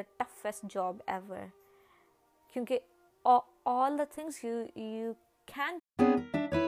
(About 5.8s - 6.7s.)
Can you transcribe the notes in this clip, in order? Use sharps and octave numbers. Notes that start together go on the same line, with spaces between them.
B3 C4 D4 G#4 C#5
A#4
D4 E5
E4 B4 C#5